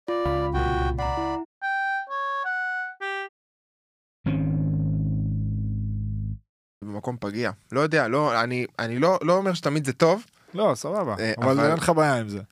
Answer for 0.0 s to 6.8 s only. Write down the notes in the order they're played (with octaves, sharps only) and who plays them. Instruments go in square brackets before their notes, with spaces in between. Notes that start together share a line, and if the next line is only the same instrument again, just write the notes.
[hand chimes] F4 [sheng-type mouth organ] D5
[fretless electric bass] C#2 [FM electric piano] F5 B5
[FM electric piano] C2 A#2 [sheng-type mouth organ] F#4 G5
[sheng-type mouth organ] D5 B5 [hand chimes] F#5 A#5
[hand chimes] E4
[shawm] G5
C#5
F#5
G4
[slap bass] G#1 D#3 C4 C#4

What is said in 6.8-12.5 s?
במקום פגיע. לא יודע, לא, אני, אני לא, לא אומר שתמיד זה טוב, לא, סבבה, אה, אבל אין לך בעיה עם זה.